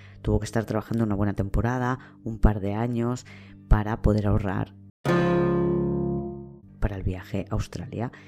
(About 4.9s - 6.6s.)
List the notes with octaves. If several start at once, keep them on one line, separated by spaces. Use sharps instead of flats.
C#2 F3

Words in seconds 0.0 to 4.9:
Tuvo que estar trabajando una buena temporada, un par de años, para poder ahorrar